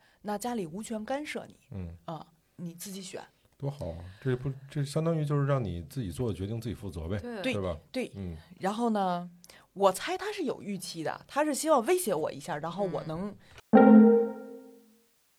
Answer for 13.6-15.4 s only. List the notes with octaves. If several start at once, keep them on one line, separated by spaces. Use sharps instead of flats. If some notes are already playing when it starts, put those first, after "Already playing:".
A3 C4 A#4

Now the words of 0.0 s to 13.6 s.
那家里无权干涉你嗯，啊、你自己选。多好啊！这不这相当于就是让你自己做的决定自己负责呗，对对吧？对，嗯然后呢，我猜他是有预期的，他是希望威胁我一下，然后我嗯能